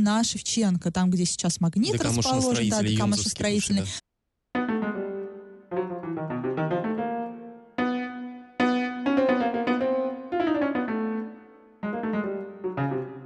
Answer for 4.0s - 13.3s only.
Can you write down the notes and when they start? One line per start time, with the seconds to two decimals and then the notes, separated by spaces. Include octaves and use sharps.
4.55 B3
4.68 A3
4.82 G#3
4.95 G3
5.71 F3
5.76 F#3
5.90 F3
6.03 E3
6.17 D#3
6.30 B2
6.44 C3
6.57 D#3
6.71 F3
6.84 A3
6.98 A#3
7.78 B3
8.60 B3
9.06 C#4
9.17 C4
9.29 B3
9.40 A#3
9.54 A#3
9.67 B3
9.81 C4
10.32 F4
10.40 E4
10.47 D#4
10.54 D4
10.61 C#4
10.75 B3
10.88 A3
11.83 G#3
11.93 A#3
12.03 A3
12.13 G#3
12.24 G3
12.64 F#3
12.77 C#3
12.91 C3